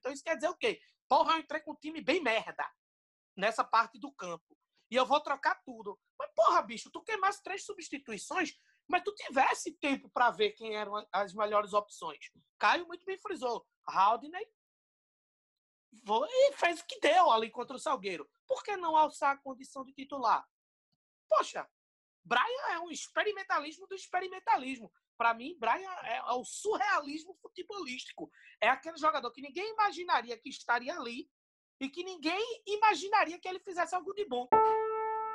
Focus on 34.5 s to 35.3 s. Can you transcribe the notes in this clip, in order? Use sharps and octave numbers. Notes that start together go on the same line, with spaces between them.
A4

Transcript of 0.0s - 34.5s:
Então isso quer dizer o quê? Porra, eu entrei com um time bem merda nessa parte do campo. E eu vou trocar tudo. Mas, porra, bicho, tu queimasse três substituições, mas tu tivesse tempo para ver quem eram as melhores opções. Caio muito bem frisou. Haldney e fez o que deu ali contra o Salgueiro. Por que não alçar a condição de titular? Poxa, Brian é um experimentalismo do experimentalismo. Para mim, Brian é, é o surrealismo futebolístico. É aquele jogador que ninguém imaginaria que estaria ali e que ninguém imaginaria que ele fizesse algo de bom.